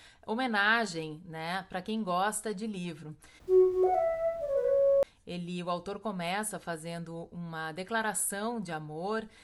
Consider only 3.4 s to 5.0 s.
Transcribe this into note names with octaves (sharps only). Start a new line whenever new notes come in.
F#4
F#4
F#5
E5
D5
C#5
B4
C#5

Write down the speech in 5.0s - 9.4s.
Ele, o autor começa fazendo uma declaração de amor